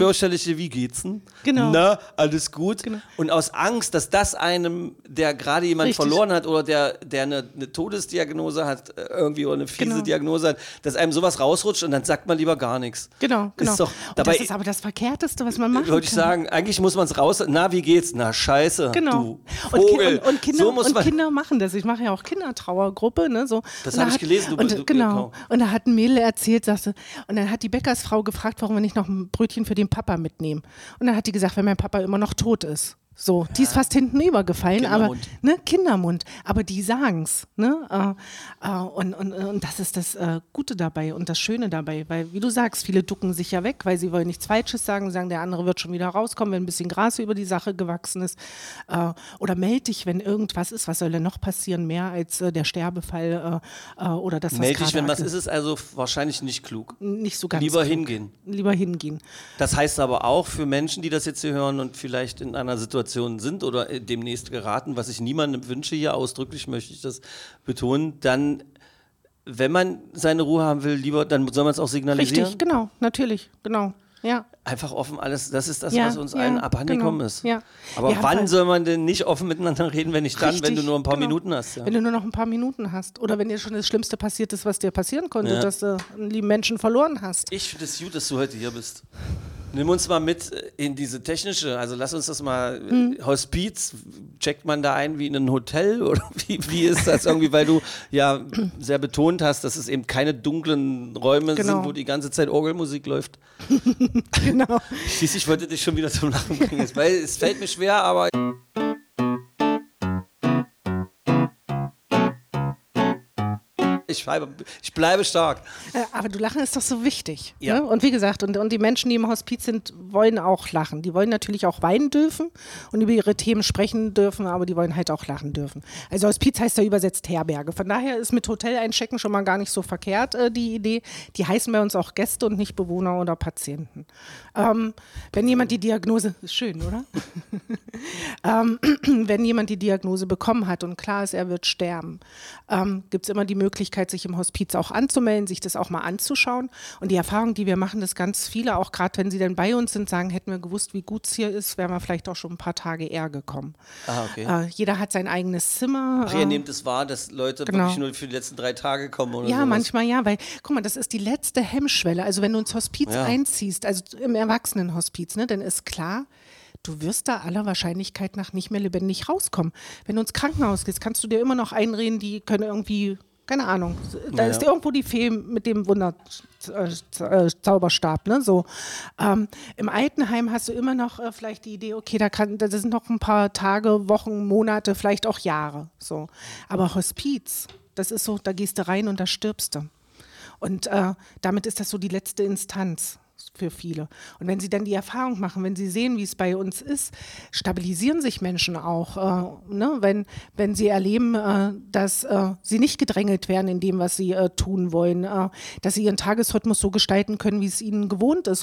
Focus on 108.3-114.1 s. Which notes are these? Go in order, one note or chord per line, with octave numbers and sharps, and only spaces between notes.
B2
A3 D4
B2
A3 D4
F#2
C#3 E3 B3
F#2
C#3 E3 B3
C#2
B2 F#3 A3 C#4
C#2
B2 F#3 A3 C#4
G#2
F#3 C#4 F#4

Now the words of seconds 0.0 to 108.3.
fürchterliche, wie geht's denn? Genau. Na, alles gut. Genau. Und aus Angst, dass das einem, der gerade jemand Richtig. verloren hat oder der, der eine, eine Todesdiagnose hat, äh, irgendwie oder eine fiese Genau. Diagnose hat, dass einem sowas rausrutscht und dann sagt man lieber gar nichts. Genau, genau. Ist doch, und dabei das ist aber das Verkehrteste, was man machen würde ich kann. sagen, eigentlich muss man es raus. Na, wie geht's? Na, scheiße, Genau. du Und, Vogel. und, und, Kinder, so und Kinder machen das. Ich mache ja auch Kindertrauergruppe. Ne, so. Das Und hab da ich gelesen, du- Und, du- genau. genau. Und da hat ein Mädel erzählt, sagte, und dann hat die Bäckersfrau gefragt, warum wir nicht noch ein Brötchen für den Papa mitnehmen. Und dann hat die gesagt, wenn mein Papa immer noch tot ist. So, die ist fast hinten übergefallen, aber Kindermund. ne, Kindermund. Aber die sagen's, ne? Äh, äh, und, und, und das ist das äh, Gute dabei und das Schöne dabei, weil wie du sagst, viele ducken sich ja weg, weil sie wollen nichts Falsches sagen, sagen, der andere wird schon wieder rauskommen, wenn ein bisschen Gras über die Sache gewachsen ist. Äh, oder meld dich, wenn irgendwas ist, was soll denn noch passieren, mehr als äh, der Sterbefall äh, oder das, was Meld dich, wenn was ist, ist also wahrscheinlich nicht klug. Nicht so ganz Lieber klug. hingehen. Lieber hingehen. Das heißt aber auch für Menschen, die das jetzt hier hören und vielleicht in einer Situation sind oder äh, demnächst geraten, was ich niemandem wünsche hier, ausdrücklich möchte ich das betonen, dann, wenn man seine Ruhe haben will, lieber, dann soll man es auch signalisieren. Richtig, genau, natürlich, genau. Ja. Einfach offen alles, das ist das, Ja, was uns ja, allen abhandengekommen genau, ist. ja. Aber Ja, wann soll man denn nicht offen miteinander reden, wenn nicht dann, wenn du Richtig, nur ein paar genau. Minuten hast? Wenn du nur noch ein paar Minuten hast. Oder wenn dir schon das Schlimmste passiert ist, was dir passieren konnte, dass du einen lieben Menschen verloren hast. Ich finde es gut, dass du heute hier bist. Nimm uns mal mit in diese technische, also lass uns das mal, Hm. Hospiz, checkt man da ein wie in ein Hotel oder wie, wie ist das irgendwie, weil du ja sehr betont hast, dass es eben keine dunklen Räume Genau. sind, wo die ganze Zeit Orgelmusik läuft. genau. Schließlich wollte dich schon wieder zum Lachen bringen, Es- weil es fällt mir schwer, aber